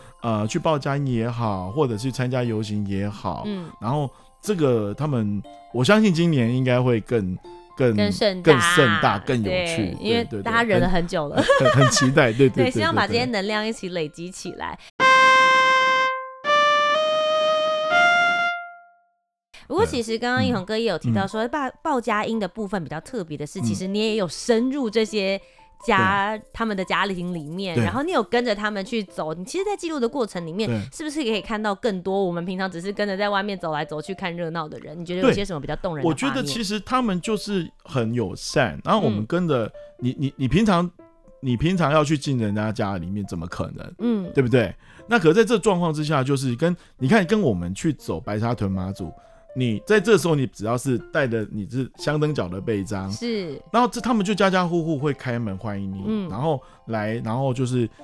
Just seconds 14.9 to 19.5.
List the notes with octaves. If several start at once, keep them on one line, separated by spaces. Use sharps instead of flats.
C5
D5
D#5
F5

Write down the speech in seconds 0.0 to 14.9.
呃去报佳音也好，或者去参加游行也好，嗯，然后这个他们，我相信今年应该会更更更盛更盛大更有趣，因为大家忍了很久了，很很，很期待，对对对，希望把这些能量一起累积起来。